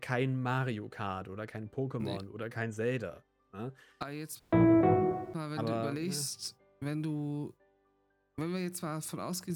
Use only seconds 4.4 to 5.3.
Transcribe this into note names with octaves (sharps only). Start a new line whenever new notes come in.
A#1 E4
G#2 E3 F#4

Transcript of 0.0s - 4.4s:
kein Mario Kart oder kein Pokémon oder kein Zelda. Ne? Aber jetzt